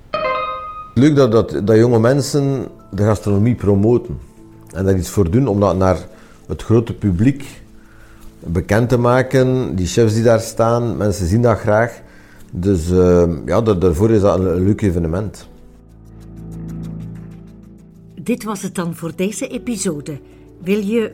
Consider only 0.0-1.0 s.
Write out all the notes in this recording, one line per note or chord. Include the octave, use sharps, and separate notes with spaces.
D#5
C5
D#6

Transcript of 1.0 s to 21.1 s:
leuk dat, dat, dat jonge mensen de gastronomie promoten. En daar iets voor doen om dat naar het grote publiek bekend te maken. Die chefs die daar staan, mensen zien dat graag. Dus uh, ja, daarvoor is dat een leuk evenement. Dit was het dan voor deze episode. Wil je